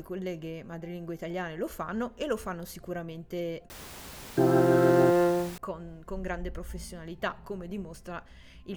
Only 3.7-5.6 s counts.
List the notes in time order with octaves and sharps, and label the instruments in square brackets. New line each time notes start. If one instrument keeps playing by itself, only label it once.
[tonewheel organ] C3 E4 G4 [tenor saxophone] F3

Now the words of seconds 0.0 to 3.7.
colleghe madrelingua italiane lo fanno e lo fanno sicuramente